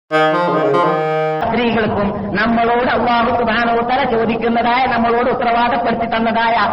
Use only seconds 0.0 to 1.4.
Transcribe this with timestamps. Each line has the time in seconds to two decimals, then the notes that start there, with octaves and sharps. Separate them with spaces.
0.12 D#3
0.33 F3
0.48 C#3
0.53 D#3
0.63 C#3
0.73 F3
0.84 D#3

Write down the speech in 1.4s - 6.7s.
സ്ത്രീകൾക്കും നമ്മളോട് അള്ളാഹു സുബാനോത്തര ചോദിക്കുന്നതായ നമ്മളോട് ഉത്തരവാദപ്പെടുത്തി തന്നതായ